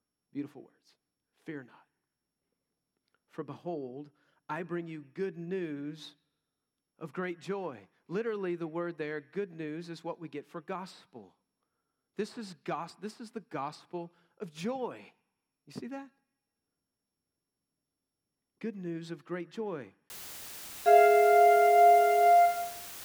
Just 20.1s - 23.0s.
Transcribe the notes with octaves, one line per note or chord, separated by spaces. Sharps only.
G#4 E5 F5